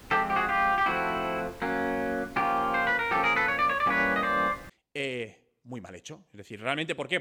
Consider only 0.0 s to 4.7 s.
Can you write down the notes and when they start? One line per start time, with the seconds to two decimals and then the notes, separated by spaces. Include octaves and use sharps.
0.11 F3 G#3 C4 G4 A4
0.30 G4
0.36 F#4 G#4
0.49 F4 G4
0.78 G4
0.86 F3 A3 C4 E4 F#4
1.62 F#3 A#3 C#4
2.36 F3 A#3 C#4 F4 G4
2.74 C5
2.87 B4
2.99 A#4
3.11 F3 A#3 C#4 G4 A4
3.24 G#4 A#4
3.36 A4 B4
3.48 C#5
3.59 D5
3.69 C#5
3.80 D5
3.86 E3 G3 A#3 C#4 B4 C#5
4.16 D#5
4.23 C5 D5